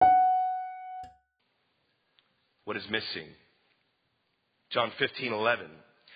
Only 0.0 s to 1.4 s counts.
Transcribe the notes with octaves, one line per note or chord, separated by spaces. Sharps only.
F#5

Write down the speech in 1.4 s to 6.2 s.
What is missing? John 15, 11.